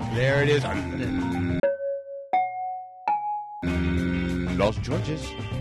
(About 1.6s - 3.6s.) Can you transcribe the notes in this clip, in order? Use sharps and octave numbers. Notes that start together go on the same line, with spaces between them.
C#5
F#5
G#5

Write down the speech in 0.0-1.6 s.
there it is.